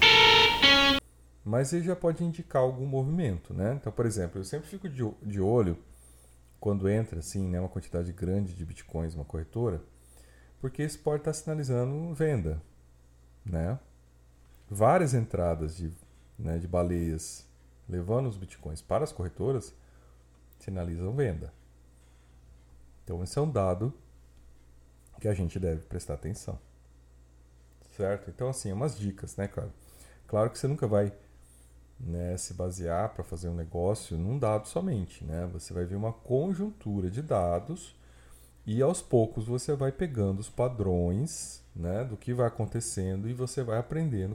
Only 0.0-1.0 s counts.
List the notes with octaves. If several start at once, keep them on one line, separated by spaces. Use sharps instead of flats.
A4 A#4
C#4